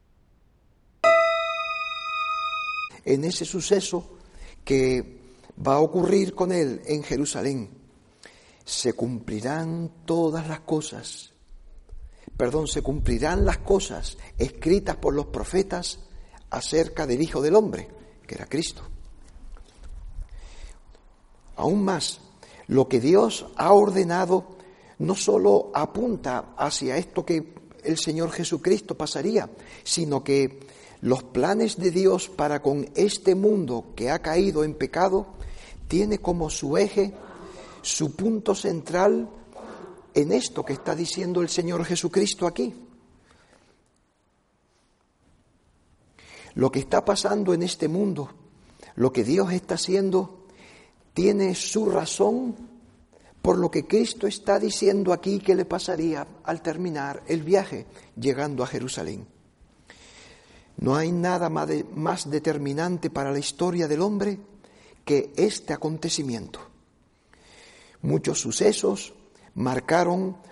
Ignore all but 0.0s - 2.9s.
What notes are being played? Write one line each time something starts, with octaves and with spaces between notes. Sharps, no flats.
E5 D#6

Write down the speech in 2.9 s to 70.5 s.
en ese suceso que va a ocurrir con Él en Jerusalén. Se cumplirán todas las cosas, perdón, se cumplirán las cosas escritas por los profetas acerca del Hijo del Hombre, que era Cristo. Aún más, lo que Dios ha ordenado no solo apunta hacia esto que el Señor Jesucristo pasaría, sino que los planes de Dios para con este mundo que ha caído en pecado tiene como su eje, su punto central en esto que está diciendo el Señor Jesucristo aquí. lo que está pasando en este mundo, lo que Dios está haciendo, tiene su razón por lo que Cristo está diciendo aquí que le pasaría al terminar el viaje llegando a Jerusalén. No hay nada más determinante para la historia del hombre que este acontecimiento. Muchos sucesos marcaron